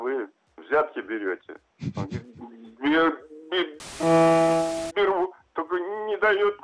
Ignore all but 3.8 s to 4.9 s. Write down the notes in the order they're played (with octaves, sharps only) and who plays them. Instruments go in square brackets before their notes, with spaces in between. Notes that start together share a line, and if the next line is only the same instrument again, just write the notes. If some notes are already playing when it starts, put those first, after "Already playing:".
[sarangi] E3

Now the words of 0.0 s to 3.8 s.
вы взятки берете. Он говорит, «Я бе-